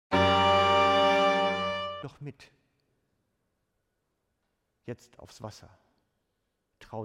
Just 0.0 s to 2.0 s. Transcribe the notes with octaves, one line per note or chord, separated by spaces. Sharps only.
F#2 G3 D5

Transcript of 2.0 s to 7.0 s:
doch mit. Jetzt aufs Wasser. Trau